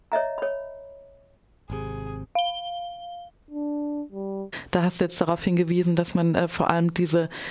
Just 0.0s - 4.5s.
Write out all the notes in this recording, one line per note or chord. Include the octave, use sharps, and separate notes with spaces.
C#5 D#5 E5 A#5
C#5 B5
G#1 C3 G#4
F5 G7
D4
G3